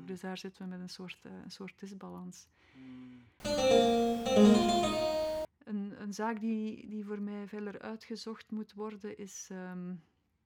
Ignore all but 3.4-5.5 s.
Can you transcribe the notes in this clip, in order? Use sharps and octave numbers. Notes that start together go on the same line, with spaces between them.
D4
C4
A#3
C4
G#3
A#3
F4
F4
D#4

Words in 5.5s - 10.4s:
Een, een, zaak die, die voor mij verder uitgezocht moet worden is, um,